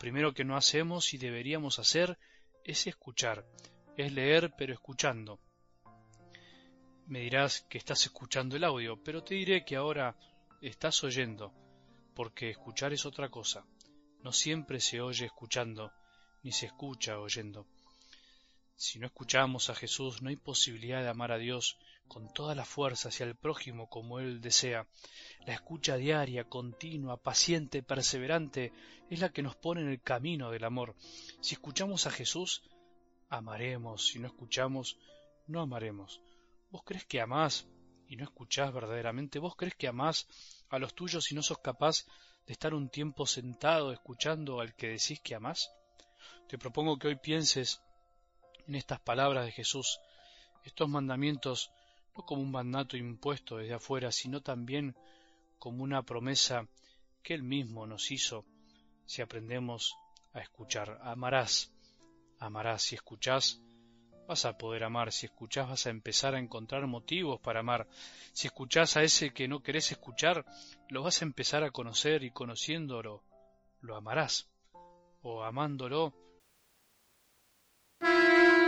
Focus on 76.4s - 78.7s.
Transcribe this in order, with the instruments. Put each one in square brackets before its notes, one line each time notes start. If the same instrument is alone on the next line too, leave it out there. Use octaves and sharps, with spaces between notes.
[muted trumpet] E4 [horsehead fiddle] F4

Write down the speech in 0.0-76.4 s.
primero que no hacemos y deberíamos hacer es escuchar, es leer pero escuchando. Me dirás que estás escuchando el audio, pero te diré que ahora estás oyendo, porque escuchar es otra cosa. No siempre se oye escuchando, ni se escucha oyendo. Si no escuchamos a Jesús, no hay posibilidad de amar a Dios con toda la fuerza hacia el prójimo como Él desea. La escucha diaria, continua, paciente, perseverante, es la que nos pone en el camino del amor. Si escuchamos a Jesús, amaremos. Si no escuchamos, no amaremos. ¿Vos crees que amás y no escuchás verdaderamente? ¿Vos crees que amás a los tuyos y no sos capaz de estar un tiempo sentado escuchando al que decís que amás? Te propongo que hoy pienses en estas palabras de Jesús, estos mandamientos no como un mandato impuesto desde afuera, sino también como una promesa que Él mismo nos hizo si aprendemos a escuchar. Amarás, amarás si escuchás, vas a poder amar, si escuchás vas a empezar a encontrar motivos para amar, si escuchás a ese que no querés escuchar, lo vas a empezar a conocer y conociéndolo, lo amarás, o amándolo,